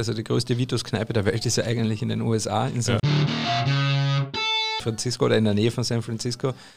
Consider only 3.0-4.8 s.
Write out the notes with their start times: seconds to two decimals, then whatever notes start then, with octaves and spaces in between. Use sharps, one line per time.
3.04 D3 F#3
3.27 A#2 D#3
3.45 B2 F5
3.66 C#3
4.35 A4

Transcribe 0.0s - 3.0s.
Also die größte Vitus-Kneipe der Welt ist ja eigentlich in den USA, in San Ja.